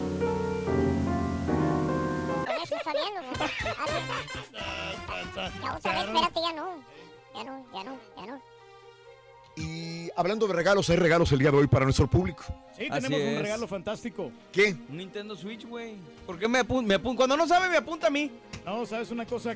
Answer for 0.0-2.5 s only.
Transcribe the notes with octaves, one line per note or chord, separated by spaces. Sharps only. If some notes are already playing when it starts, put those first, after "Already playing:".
Already playing: F2 D3 F#3 A#4
A#4
A4
F1 D#2 C#3 F#3 G4
F4
E2 C3 D#3 G3 F#4
F4
F#4
C5
C3 E3 C5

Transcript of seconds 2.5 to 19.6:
con eso está bien, sí. Ya otra vez, espérate, ya no. Ya no, ya no, ya no. Y hablando de regalos, hay regalos el día de hoy para nuestro público. Sí, Así tenemos un regalo fantástico. ¿Qué? Un Nintendo Switch, güey. ¿Por qué me apunta? Me apun- Cuando no sabe, me apunta a mí. No, ¿sabes una cosa